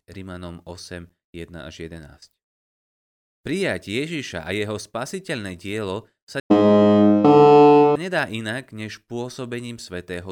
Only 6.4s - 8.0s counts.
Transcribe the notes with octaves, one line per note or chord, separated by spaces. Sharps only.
G#2
D3